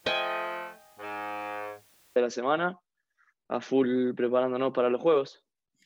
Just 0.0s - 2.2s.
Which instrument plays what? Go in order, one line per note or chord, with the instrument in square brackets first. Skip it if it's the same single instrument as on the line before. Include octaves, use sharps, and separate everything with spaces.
[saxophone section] F3 A3 [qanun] D#5 G5 G#5
[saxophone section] G#2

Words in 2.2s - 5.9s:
de la semana, a full preparándonos para los Juegos.